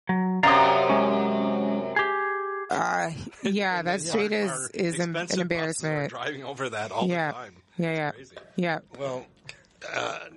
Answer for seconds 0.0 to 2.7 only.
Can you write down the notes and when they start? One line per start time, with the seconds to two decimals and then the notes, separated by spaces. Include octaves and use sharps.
0.09 F#3
0.43 F#2 C3 D5 D#5 F5 A#5
0.90 G#3 C#4
1.96 G4 G#4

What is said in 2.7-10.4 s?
Uh, yeah, that street is Our is an, expensive an buses are embarrassment. Driving over that all Yeah, the time. yeah, It's yeah, crazy. yeah. Well, uh,